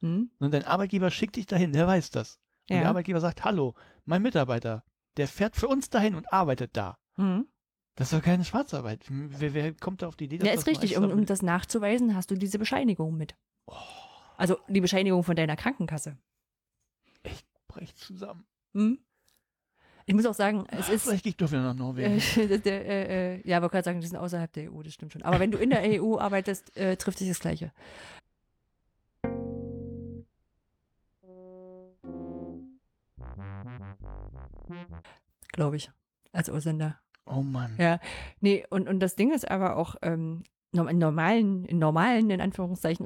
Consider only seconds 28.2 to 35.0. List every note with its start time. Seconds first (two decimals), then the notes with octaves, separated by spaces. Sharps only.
29.24 F#1 A#3 C4
31.24 F#3
32.04 E2 F3 C4
33.18 B1
33.36 G2
33.64 B2
33.78 G2
34.00 G1
34.31 C2
34.48 D1
34.69 F3
34.89 E2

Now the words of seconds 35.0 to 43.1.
Glaube ich. Als Ausländer. oh Mann. Ja. Nee, und, und das Ding ist aber auch, ähm, in normalen, in normalen, in Anführungszeichen,